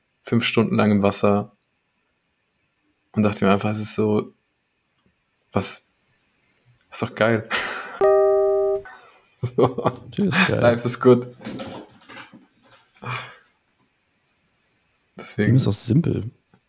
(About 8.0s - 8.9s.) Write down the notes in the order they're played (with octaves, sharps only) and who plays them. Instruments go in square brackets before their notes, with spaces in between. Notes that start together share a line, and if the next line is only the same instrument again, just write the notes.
[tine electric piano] G4 D#5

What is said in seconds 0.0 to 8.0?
fünf Stunden lang im Wasser und dachte mir einfach, es ist so, was, ist doch geil.